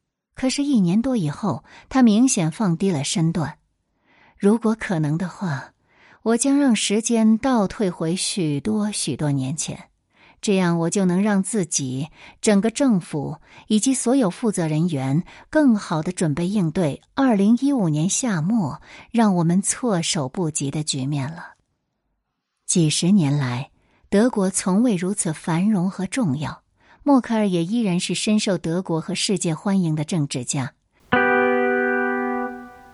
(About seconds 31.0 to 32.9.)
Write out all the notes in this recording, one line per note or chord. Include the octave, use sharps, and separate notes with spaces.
B3 G4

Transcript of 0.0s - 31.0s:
可是，一年多以后，他明显放低了身段。如果可能的话，我将让时间倒退回许多许多年前，这样我就能让自己、整个政府以及所有负责人员更好的准备应对二零一五年夏末让我们措手不及的局面了。几十年来，德国从未如此繁荣和重要。默克尔也依然是深受德国和世界欢迎的政治家，